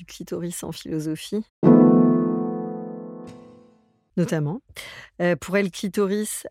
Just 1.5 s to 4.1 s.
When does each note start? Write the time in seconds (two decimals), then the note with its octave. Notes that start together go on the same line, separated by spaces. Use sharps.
1.63 D#3 F3 A3 B3